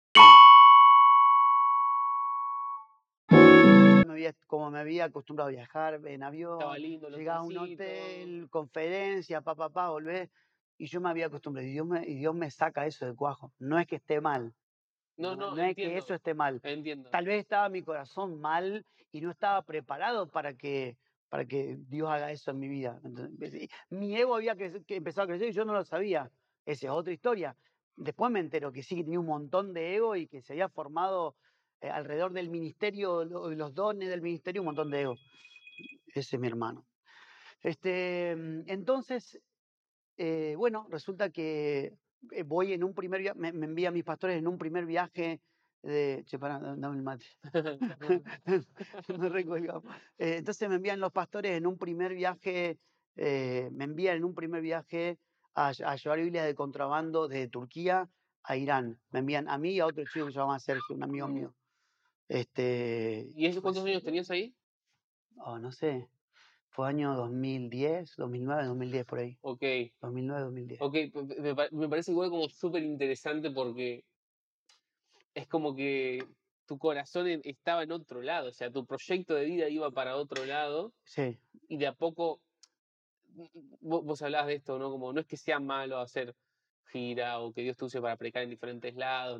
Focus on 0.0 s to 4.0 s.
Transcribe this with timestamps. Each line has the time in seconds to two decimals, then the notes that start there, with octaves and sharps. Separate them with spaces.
0.15 A5 B5 C#6 C#7 F#7
3.31 E3 A#3 D4 F#4 A4 C5 C#5
3.63 C#3 G3 B3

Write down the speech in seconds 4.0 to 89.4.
me había, como me había acostumbrado a viajar en avión, lindo llegaba a un hotel, conferencia, pa, pa, pa, volvés. Y yo me había acostumbrado. Y Dios me, y Dios me saca eso del cuajo. No es que esté mal. No, no, es que eso esté mal. Entiendo. Tal vez estaba mi corazón mal y no estaba preparado para que, para que Dios haga eso en mi vida. Mi ego había que empezado a crecer y yo no lo sabía. Esa es otra historia. Después me entero que sí que tenía un montón de ego y que se había formado eh, alrededor del ministerio, lo- los dones del ministerio, un montón de ego. Ese es mi hermano. Este, mm, entonces, eh, bueno, resulta que eh, voy en un primer viaje, me, me envían mis pastores en un primer viaje de... Che, pará, dame el mate. me recuelgo. Eh, entonces me envían los pastores en un primer viaje, eh, me envían en un primer viaje a, ll- a llevar Biblias de contrabando de Turquía a Irán. Me envían a mí y a otro chico que se llama Sergio, un amigo Mm. mío. Este, ¿Y eso cuántos años tenías ahí? oh, no sé, fue año 2010, 2009, 2010 por ahí. Ok. 2009, 2010. Ok, me, me parece igual como súper interesante porque es como que tu corazón estaba en otro lado, o sea, tu proyecto de vida iba para otro lado Sí, y de a poco, vos, vos hablabas de esto, ¿no? Como no es que sea malo hacer gira o que Dios te use para predicar en diferentes lados,